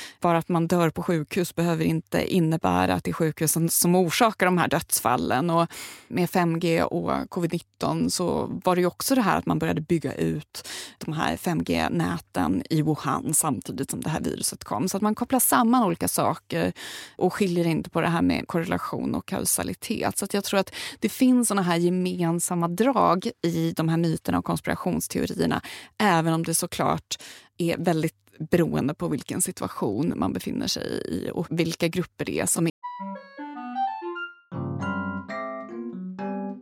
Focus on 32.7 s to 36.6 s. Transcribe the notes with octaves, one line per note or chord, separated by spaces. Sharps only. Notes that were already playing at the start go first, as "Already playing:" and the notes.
B5
G3
C#5
D4
B3
G5
A5
F4
F6
G2 A#2 C#3 F3
F#2 G3 C4 B5 C6 F6
G#3 C4 E5 D6 A#6 C7
A#3 B3 F4
F#3
G3 B3 C4 G4 G#5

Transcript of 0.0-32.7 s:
bara att man dör på sjukhus behöver inte innebära att det är sjukhusen som orsakar de här dödsfallen. Och med 5G och covid-19 så var det ju också det här att man började bygga ut de här 5G-näten i Wuhan samtidigt som det här viruset kom. Så att man kopplar samman olika saker och skiljer inte på det här med korrelation och kausalitet. Så jag tror att det finns såna här gemensamma drag i de här myterna och konspirationsteorierna. Även om det såklart är väldigt beroende på vilken situation man befinner sig i och vilka grupper det är som är